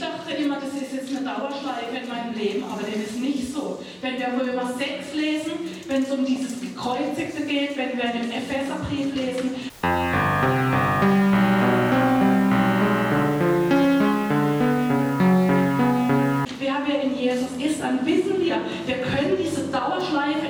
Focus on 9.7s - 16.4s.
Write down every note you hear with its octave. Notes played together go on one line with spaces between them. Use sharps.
F2
G1
C3
G1
G3
B1
B2
C4
G3
B1
G#3
D3
F3
C#4
G#3
D3
B3
C#3
F#3
C#3
B3
C#3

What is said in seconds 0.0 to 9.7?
dachte immer, das ist jetzt eine Dauerschleife in meinem Leben, aber dem ist nicht so. Wenn wir Römer 6 lesen, wenn es um dieses Gekreuzigte geht, wenn wir den Epheserbrief lesen,